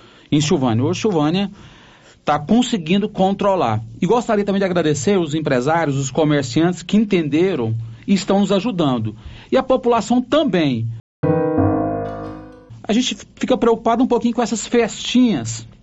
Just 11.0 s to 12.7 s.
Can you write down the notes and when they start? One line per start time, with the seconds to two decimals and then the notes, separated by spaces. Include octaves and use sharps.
11.23 D#3 B4
11.57 G#1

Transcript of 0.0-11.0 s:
em Silvânia. Hoje, Silvânia está conseguindo controlar. E gostaria também de agradecer os empresários, os comerciantes que entenderam e estão nos ajudando. E a população também.